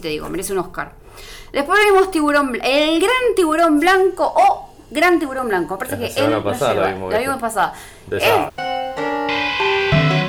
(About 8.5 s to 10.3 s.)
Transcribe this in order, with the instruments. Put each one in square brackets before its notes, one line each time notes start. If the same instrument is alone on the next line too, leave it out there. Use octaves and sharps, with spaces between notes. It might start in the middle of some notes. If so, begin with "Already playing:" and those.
[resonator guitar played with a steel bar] C4 [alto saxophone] F#5
[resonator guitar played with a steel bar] C#4 D4 [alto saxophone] A#4
[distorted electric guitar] B4 C5
[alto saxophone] G4 [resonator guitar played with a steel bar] A5
[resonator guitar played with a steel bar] D3 [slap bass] D#3 F#3 C4 [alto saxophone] E5
[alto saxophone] F#4 [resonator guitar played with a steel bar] C#5